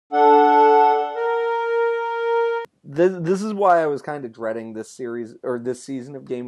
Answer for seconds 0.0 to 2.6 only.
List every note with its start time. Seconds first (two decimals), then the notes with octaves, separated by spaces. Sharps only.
0.13 D4 A4 F#5
1.16 A#4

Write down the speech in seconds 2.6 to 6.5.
this. This is why I was kind of dreading this series or this season of Game